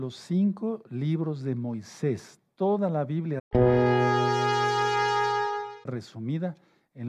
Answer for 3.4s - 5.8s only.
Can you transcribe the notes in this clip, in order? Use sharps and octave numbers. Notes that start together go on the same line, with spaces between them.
B2 G#4 A#4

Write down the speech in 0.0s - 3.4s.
los cinco libros de Moisés, toda la Biblia